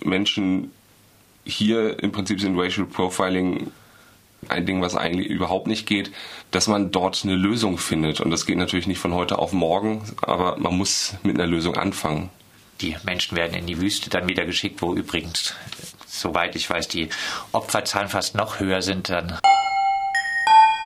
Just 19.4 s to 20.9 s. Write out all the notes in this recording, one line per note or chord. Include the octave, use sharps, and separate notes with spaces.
G5
A#6
A5